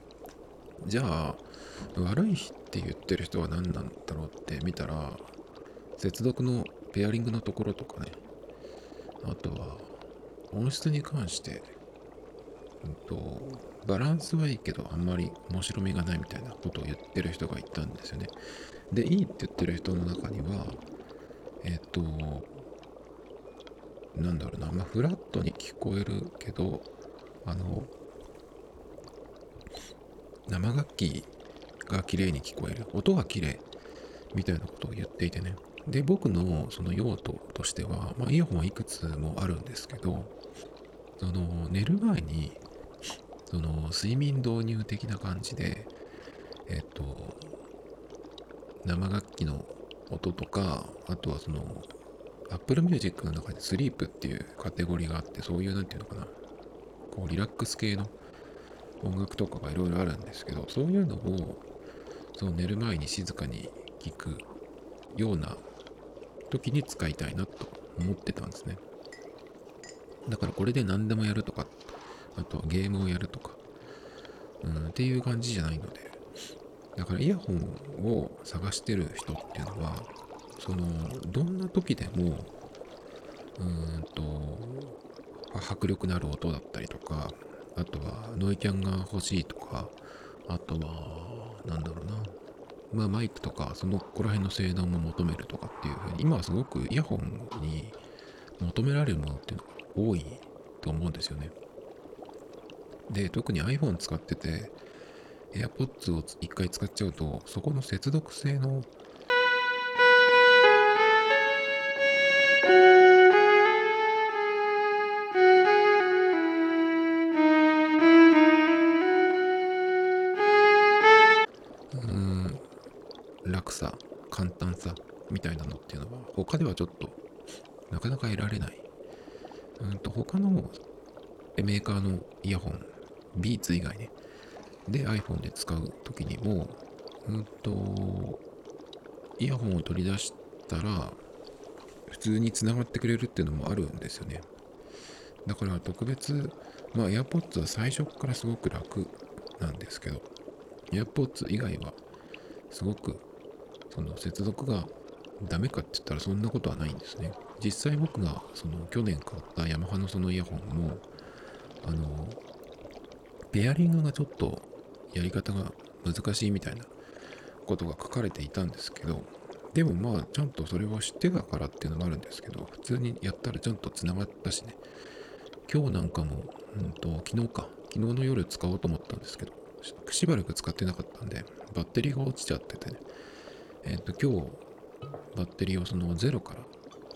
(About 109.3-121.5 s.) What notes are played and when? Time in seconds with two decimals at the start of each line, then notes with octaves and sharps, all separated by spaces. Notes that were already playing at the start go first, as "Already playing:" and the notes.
Already playing: B4
109.97 B4
110.31 B4
110.64 G#4
110.98 A4
111.31 C#5
111.98 C#5
112.65 F#4
113.32 G#4
113.65 A4
114.32 G#4
115.33 F#4
115.67 G#4
116.00 F#4
116.33 E4
117.34 D#4
118.00 E4
118.34 D#4
118.68 E4
119.01 F#4
119.35 F#4
120.35 G#4
121.02 A4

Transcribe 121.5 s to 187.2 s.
うん、楽さ、簡単さみたいなのっていうのは、他ではちょっとなかなか得られない。うんと、他のメーカーのイヤホン、ビーツ以外ね、で iPhone で使う時にも、うんと、イヤホンを取り出したら、普通に繋がってくれるっていうのもあるんですよね。だから特別、まあ AirPods は最初からすごく楽 なんですけど、AirPods 以外は すごくその接続がダメかって言ったらそんなことはないんですね。実際僕がその去年買ったヤマハのそのイヤホンも、あの、ペアリングがちょっとやり方が難しいみたいなことが書かれていたんですけど、でもまあ、ちゃんとそれを知ってたからっていうのもあるんですけど、普通にやったらちゃんと繋がったしね。今日なんかも、うんと、昨日か。昨日の夜使おうと思ったんですけど、しばらく使ってなかったんで、バッテリーが落ちちゃっててね。えっ、と、今日、バッテリーをそのゼロから